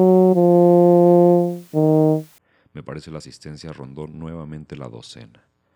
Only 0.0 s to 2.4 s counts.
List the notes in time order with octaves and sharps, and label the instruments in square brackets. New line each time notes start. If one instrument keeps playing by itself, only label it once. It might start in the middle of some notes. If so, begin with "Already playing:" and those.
Already playing: [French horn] F#3
F3
D#3